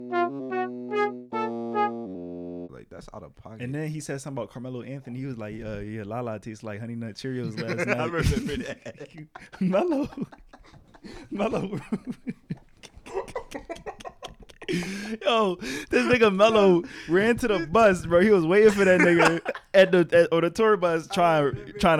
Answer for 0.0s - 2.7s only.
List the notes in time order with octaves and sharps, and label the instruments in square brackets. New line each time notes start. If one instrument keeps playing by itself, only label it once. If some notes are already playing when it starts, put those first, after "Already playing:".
Already playing: [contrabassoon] B2
[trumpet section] F4
[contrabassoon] C#3
C3
[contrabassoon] B2 [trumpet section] F#4
[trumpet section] G#4
[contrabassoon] A#2 [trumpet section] A4
[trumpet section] G#4
[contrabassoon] F#2
F2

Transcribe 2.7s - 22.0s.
Like that's out of pocket. And then he said something about Carmelo Anthony. He was like, uh, "Yeah, Lala tastes like Honey Nut Cheerios last night." I remember that. Melo, Melo. Yo, this nigga Melo ran to the bus, bro. He was waiting for that nigga at the at, on the tour bus, trying trying